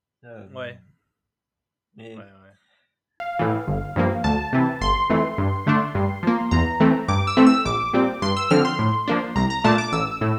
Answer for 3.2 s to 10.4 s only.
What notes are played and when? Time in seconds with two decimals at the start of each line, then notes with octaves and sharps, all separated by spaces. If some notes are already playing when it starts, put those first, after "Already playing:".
Already playing: F5
3.39 A2 E3
3.68 G1
3.96 G2 F3 A#3
4.24 D2 A5
4.53 C3 E3
4.81 G1 C6
5.10 F2 E3 A3
5.38 G2
5.66 D3 A3 D4
5.95 G2
6.23 F3 A#3
6.51 E2 A#5
6.80 E3 A3 C4
7.08 G2 D6
7.27 E6
7.37 E3 A3 C4
7.46 E6
7.65 A#1 D6
7.93 A#2 G3 C4
8.22 G2 C6
8.37 E6
8.50 D3 F3 C4 F6
8.65 C6
8.79 A2
9.08 F3 A#3 D4
9.36 C2 A#5
9.50 A#5
9.64 A#2 A3 D4 A5
9.78 D6
9.93 A1 E6
10.21 A2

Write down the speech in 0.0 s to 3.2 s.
Euh, ouais. Mais